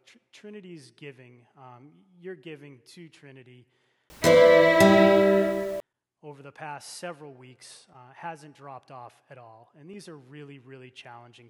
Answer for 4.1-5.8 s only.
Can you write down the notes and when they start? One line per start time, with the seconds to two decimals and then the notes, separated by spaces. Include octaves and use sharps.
4.24 E3 E4 C5 D5
4.80 G3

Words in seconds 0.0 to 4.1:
Tr- Trinity's giving, um, your giving to Trinity